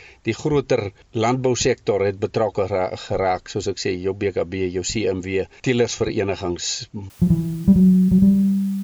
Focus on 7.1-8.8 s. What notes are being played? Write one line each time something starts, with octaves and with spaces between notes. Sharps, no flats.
F3
E3
G3
F#3
F#3
G3